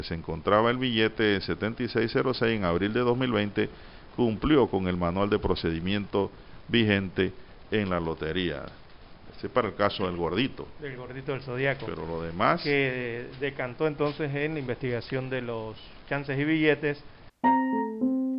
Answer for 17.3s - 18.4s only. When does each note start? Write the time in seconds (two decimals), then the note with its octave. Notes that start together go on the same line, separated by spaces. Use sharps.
17.43 C4 A#5
17.73 A3
18.01 C4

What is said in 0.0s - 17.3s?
se encontraba el billete 7606 en abril de 2020 cumplió con el manual de procedimiento vigente en la lotería. Ese para el caso del gordito. Del gordito del zodiaco. Pero lo demás. Que decantó entonces en la investigación de los chances y billetes